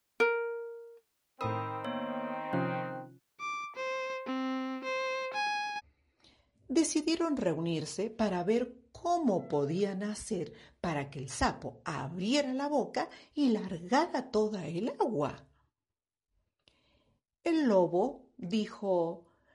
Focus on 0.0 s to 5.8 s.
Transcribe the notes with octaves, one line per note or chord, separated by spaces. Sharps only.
A#4
A2 D#3 C4 A#4 B5 D#6 E6
A#3 B3 C#5
C3 F3 C#4 F#6
D6
C5
C4
C5
G#5